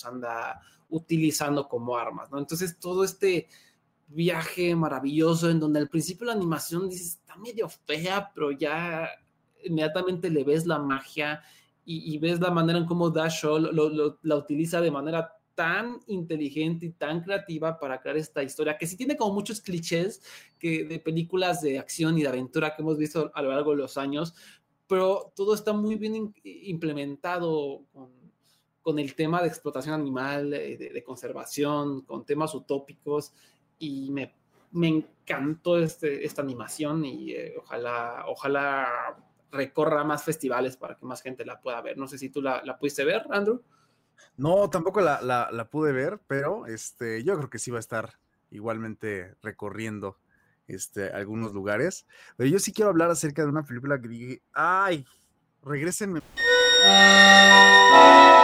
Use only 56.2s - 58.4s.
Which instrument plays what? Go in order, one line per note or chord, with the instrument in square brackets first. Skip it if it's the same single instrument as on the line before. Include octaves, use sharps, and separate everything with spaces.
[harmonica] B4 [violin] A#6
[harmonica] G3 G4 F5
[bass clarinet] B4
[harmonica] B3 C#4 F4 [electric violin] E5 A5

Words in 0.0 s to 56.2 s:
anda utilizando como armas, ¿no? Entonces todo este viaje maravilloso en donde al principio la animación dices, está medio fea, pero ya inmediatamente le ves la magia y, ves la manera en cómo Dash lo, la utiliza de manera tan inteligente y tan creativa para crear esta historia, que sí tiene como muchos clichés que, de películas de acción y de aventura que hemos visto a lo largo de los años, pero todo está muy bien implementado con, con, el tema de explotación animal, de, de, conservación, con temas utópicos, y me, me encantó este, esta animación y eh, ojalá, ojalá recorra más festivales para que más gente la pueda ver. No sé si tú la, la pudiste ver, Andrew. No, tampoco la, la, la, pude ver, pero este, yo creo que sí va a estar igualmente recorriendo este, algunos lugares. Pero yo sí quiero hablar acerca de una película que dije, ay, regrésenme